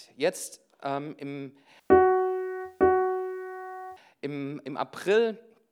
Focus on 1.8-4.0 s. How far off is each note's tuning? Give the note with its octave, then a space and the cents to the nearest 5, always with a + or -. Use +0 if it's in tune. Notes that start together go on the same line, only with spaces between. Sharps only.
F#4 +10
F#4 +10